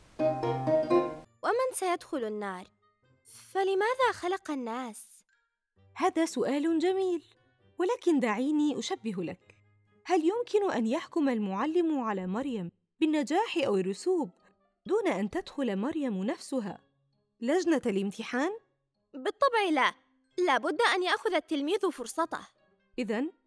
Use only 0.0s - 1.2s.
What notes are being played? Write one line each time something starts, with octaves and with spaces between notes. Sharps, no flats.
C3 D#4
C3 F4 A#4
D#3 D#4
D#4
D#3 C4 F4